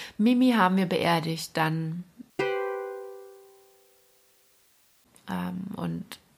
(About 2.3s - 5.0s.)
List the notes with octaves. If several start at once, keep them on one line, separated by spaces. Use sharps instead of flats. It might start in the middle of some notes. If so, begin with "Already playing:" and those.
G4 B4 C5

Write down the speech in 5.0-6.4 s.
Ähm, und